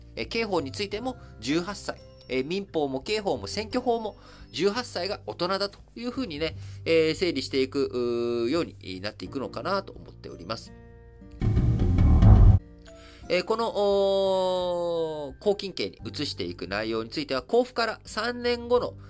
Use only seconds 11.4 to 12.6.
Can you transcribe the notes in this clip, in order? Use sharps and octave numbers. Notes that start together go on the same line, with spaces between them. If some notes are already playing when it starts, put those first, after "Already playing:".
A2 D#3
A#2 D#3
F2 C4
D1 F3
G#1 D2
F1 G#2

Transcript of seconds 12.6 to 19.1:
え、この、公金刑に移していく内容については、交付から3年後の